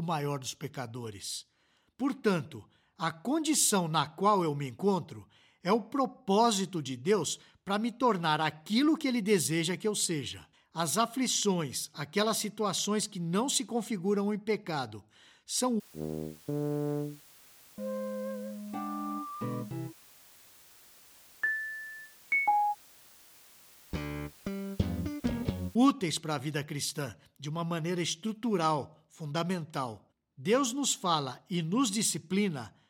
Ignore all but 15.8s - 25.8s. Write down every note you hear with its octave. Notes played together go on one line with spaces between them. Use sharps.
D#2
D3
G#3 C5
D4 F#5 G5 D6
B2 D3 G#3 B4
C3 E3
A6
C#7
G#5
D2 D3
G3
E2 G2 F3 B3
D4
D#1 F2 A#3 B3
F2 F#3